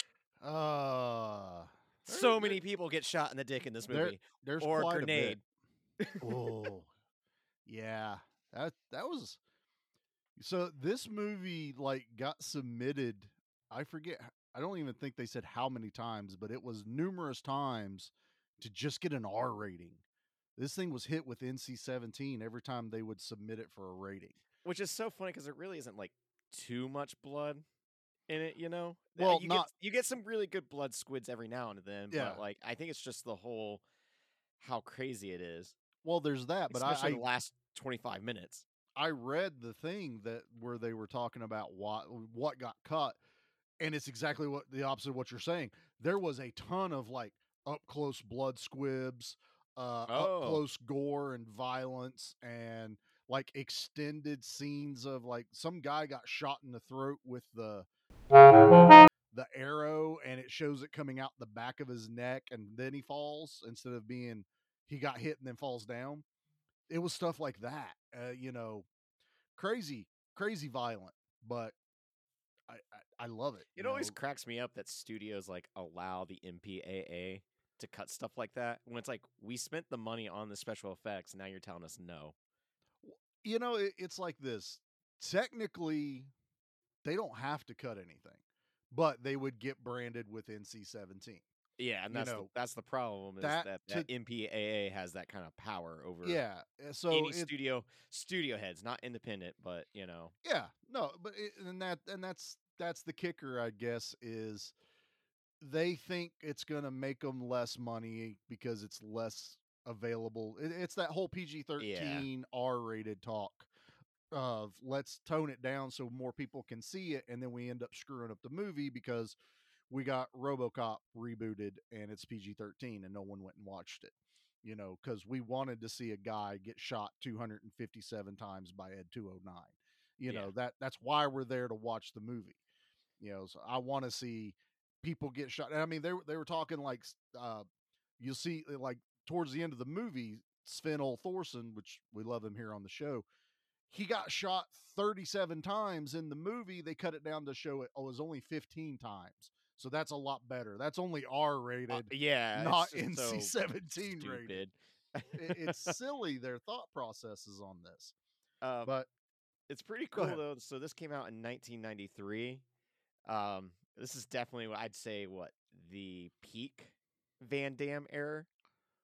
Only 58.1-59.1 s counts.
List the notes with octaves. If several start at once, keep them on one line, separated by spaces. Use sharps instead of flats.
C#3
A2
F3
D#4